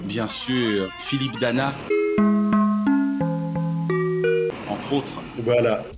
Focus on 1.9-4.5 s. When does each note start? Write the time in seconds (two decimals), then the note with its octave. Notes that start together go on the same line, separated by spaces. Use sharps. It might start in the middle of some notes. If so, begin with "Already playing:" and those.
Already playing: E4 G#4
2.18 G#3
2.53 G#3
2.87 C#4
3.21 E3
3.55 E3
3.90 F#4
4.24 A#4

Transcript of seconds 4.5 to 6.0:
entre autres. Voilà.